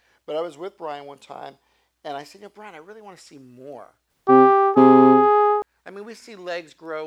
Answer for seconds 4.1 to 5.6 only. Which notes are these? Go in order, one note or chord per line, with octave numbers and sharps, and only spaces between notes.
C3 G4
C3 G#4